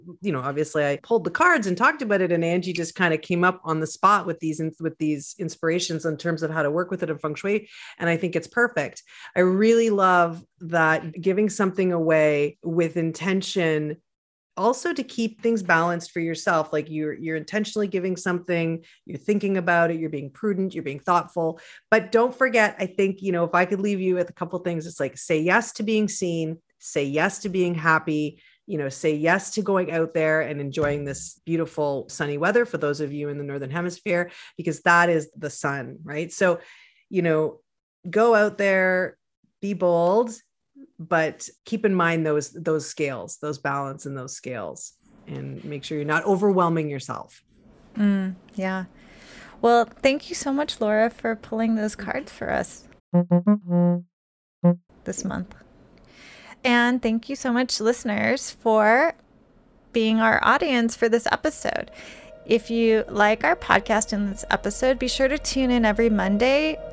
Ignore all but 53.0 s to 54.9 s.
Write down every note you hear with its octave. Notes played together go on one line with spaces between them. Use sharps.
F3
F3
G#3
F3
F3